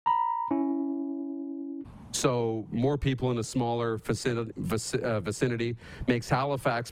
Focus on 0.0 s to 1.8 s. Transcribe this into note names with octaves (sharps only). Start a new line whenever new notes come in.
A#5 B5
C#4 E4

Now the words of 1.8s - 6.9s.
So more people in a smaller vicinity, uh, vicinity makes Halifax